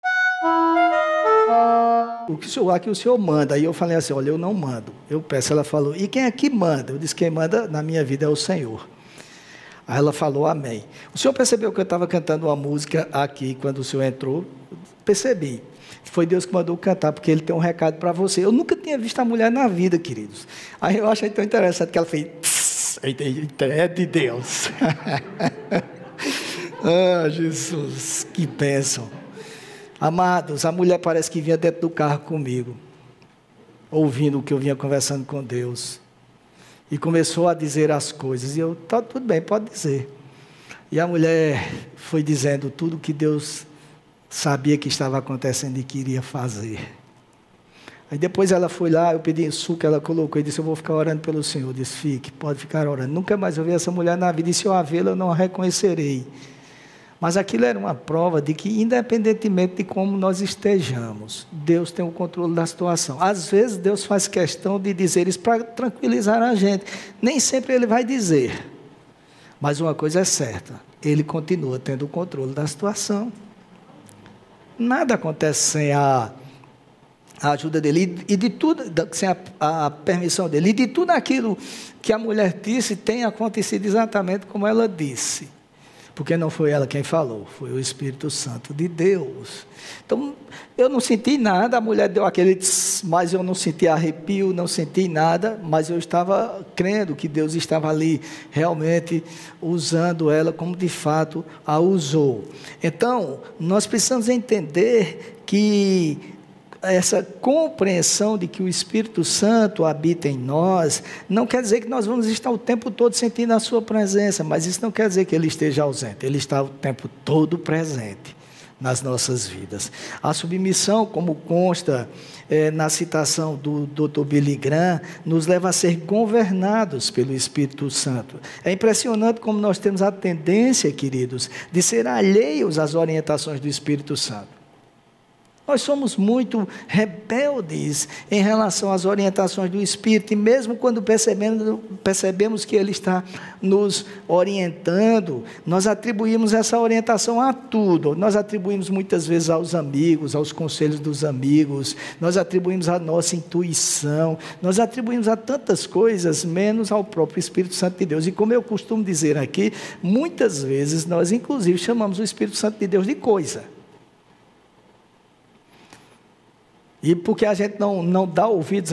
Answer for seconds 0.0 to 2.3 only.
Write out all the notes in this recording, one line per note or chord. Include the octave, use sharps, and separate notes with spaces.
F#5
E4
F5
D#5
A4
A#3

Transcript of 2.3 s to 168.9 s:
o que o senhor, aqui o senhor manda. Aí eu falei assim, olha, eu não mando, eu peço. Ela falou, e quem é que manda? Eu disse, quem manda na minha vida é o Senhor. Aí ela falou, amém. O senhor percebeu que eu estava cantando uma música aqui, quando o senhor entrou? Percebi. Foi Deus que mandou cantar, porque ele tem um recado para você. Eu nunca tinha visto a mulher na vida, queridos. Aí eu achei tão interessante que ela fez é de Deus. Ah, Jesus, que bênção. Amados, a mulher parece que vinha dentro do carro comigo, ouvindo o que eu vinha conversando com Deus. E começou a dizer as coisas. E eu, tá tudo bem, pode dizer. E a mulher foi dizendo tudo que Deus sabia que estava acontecendo e queria fazer. Aí depois ela foi lá, eu pedi suco, ela colocou e disse: Eu vou ficar orando pelo Senhor. Eu disse: Fique, pode ficar orando. Nunca mais eu vi essa mulher na vida, e se eu a vê-la, eu não a reconhecerei. Mas aquilo era uma prova de que, independentemente de como nós estejamos, Deus tem o controle da situação. Às vezes, Deus faz questão de dizer isso para tranquilizar a gente. Nem sempre Ele vai dizer. Mas uma coisa é certa: Ele continua tendo o controle da situação. Nada acontece sem a, a ajuda dele e de tudo, sem a, a permissão dele. E de tudo aquilo que a mulher disse tem acontecido exatamente como ela disse. Porque não foi ela quem falou, foi o Espírito Santo de Deus. Então, eu não senti nada, a mulher deu aquele, tss, mas eu não senti arrepio, não senti nada, mas eu estava crendo que Deus estava ali realmente usando ela como de fato a usou. Então, nós precisamos entender que essa compreensão de que o Espírito Santo habita em nós, não quer dizer que nós vamos estar o tempo todo sentindo a Sua presença, mas isso não quer dizer que Ele esteja ausente, Ele está o tempo todo presente nas nossas vidas. A submissão, como consta é, na citação do Dr. Billy Graham, nos leva a ser governados pelo Espírito Santo. É impressionante como nós temos a tendência, queridos, de ser alheios às orientações do Espírito Santo. Nós somos muito rebeldes em relação às orientações do Espírito, e mesmo quando percebemos, percebemos que Ele está nos orientando, nós atribuímos essa orientação a tudo. Nós atribuímos muitas vezes aos amigos, aos conselhos dos amigos, nós atribuímos à nossa intuição, nós atribuímos a tantas coisas, menos ao próprio Espírito Santo de Deus. E como eu costumo dizer aqui, muitas vezes nós, inclusive, chamamos o Espírito Santo de Deus de coisa. E porque a gente não, não dá ouvidos